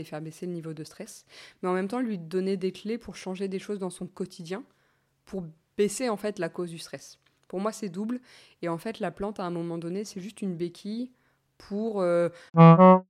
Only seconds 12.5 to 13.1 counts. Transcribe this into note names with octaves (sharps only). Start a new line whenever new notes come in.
E3
F#3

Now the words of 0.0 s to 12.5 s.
et faire baisser le niveau de stress, mais en même temps lui donner des clés pour changer des choses dans son quotidien, pour baisser en fait la cause du stress. Pour moi, c'est double. Et en fait, la plante, à un moment donné, c'est juste une béquille pour euh,